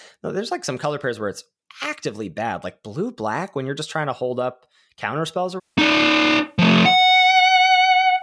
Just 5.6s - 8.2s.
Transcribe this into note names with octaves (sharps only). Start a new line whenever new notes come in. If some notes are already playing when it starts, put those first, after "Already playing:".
D#4 D5
F3 A3
F#5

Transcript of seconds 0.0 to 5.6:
No, there's like some color pairs where it's actively bad, like blue black when you're just trying to hold up counter spells or